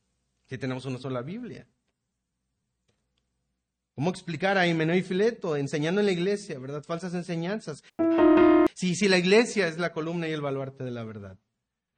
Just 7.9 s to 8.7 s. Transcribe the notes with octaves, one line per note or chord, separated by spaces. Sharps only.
E4
D#4 F4
D#4 F4